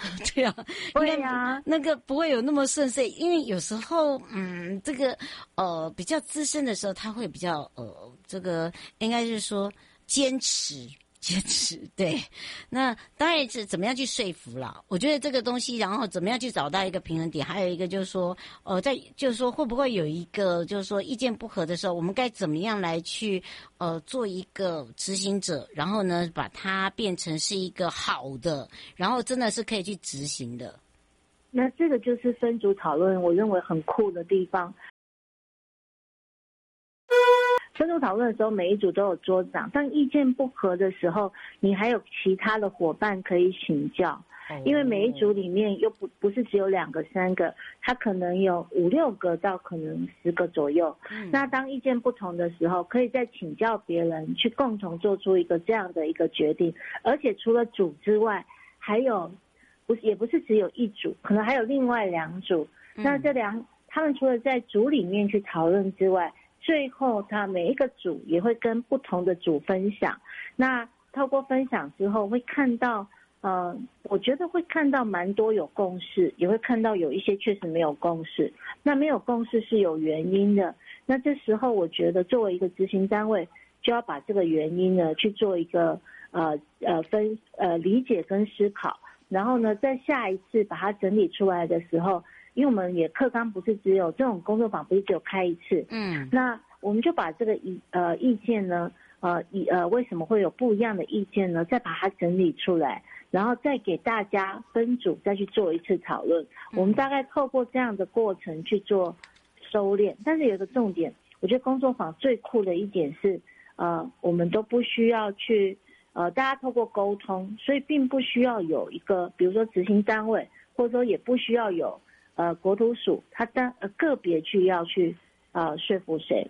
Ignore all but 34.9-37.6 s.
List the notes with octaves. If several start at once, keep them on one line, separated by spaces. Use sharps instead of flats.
B4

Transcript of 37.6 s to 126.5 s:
分组讨论的时候，每一组都有桌长，但意见不合的时候，你还有其他的伙伴可以请教。因为每一组里面又不不是只有两个、三个，他可能有五六个到可能十个左右。那当意见不同的时候，可以再请教别人，去共同做出一个这样的一个决定。而且除了组之外，还有不也不是只有一组，可能还有另外两组。那这两他们除了在组里面去讨论之外，最后他每一个组也会跟不同的组分享。那透过分享之后，会看到。呃，我觉得会看到蛮多有共识，也会看到有一些确实没有共识。那没有共识是有原因的。那这时候，我觉得作为一个执行单位，就要把这个原因呢去做一个呃呃分呃理解跟思考。然后呢，在下一次把它整理出来的时候，因为我们也课纲不是只有这种工作坊，不是只有开一次。嗯。那我们就把这个意呃意见呢，呃以呃为什么会有不一样的意见呢？再把它整理出来。然后再给大家分组，再去做一次讨论。我们大概透过这样的过程去做收敛。但是有一个重点，我觉得工作坊最酷的一点是，呃，我们都不需要去，呃，大家透过沟通，所以并不需要有一个，比如说执行单位，或者说也不需要有，呃，国土署，他单呃个别去要去，呃，说服谁。